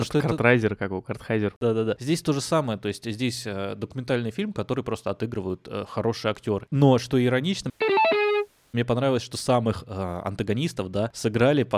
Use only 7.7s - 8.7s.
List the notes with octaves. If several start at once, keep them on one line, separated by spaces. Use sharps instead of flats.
A4
G4
A5
E5
G#4